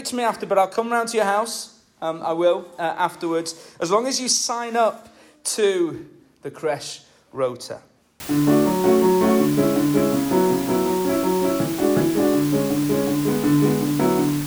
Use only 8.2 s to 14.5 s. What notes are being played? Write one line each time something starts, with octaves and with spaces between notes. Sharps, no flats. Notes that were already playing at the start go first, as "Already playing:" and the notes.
D3
A3 D4 F#4
F#3
A3 C#4 F#4
F#3
A3 C#4 F#4
D3
G#3 C#4 E4
D3
G#3 C#4 E4
C#3
F#3 B3 E4
C#3
F#3 B3 E4
F#3
C#4 E4
F#3
C#4 E4
E3
G#3 D4 F#4
E3
G#3 D4 F#4
D3
G#3 C#4
D3
G#3 C#4
D3
G#3 B3
D3
G#3 B3
D3
F#3 B3 E4
D3